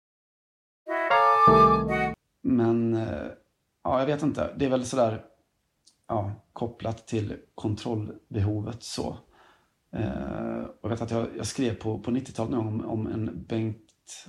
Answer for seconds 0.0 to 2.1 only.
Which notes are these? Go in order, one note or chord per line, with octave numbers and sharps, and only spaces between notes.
E4 F#4 D#5
A4 C#5 F5 G#5 A#5 D6
C2 D#3 A3
F#4 D#5 F#5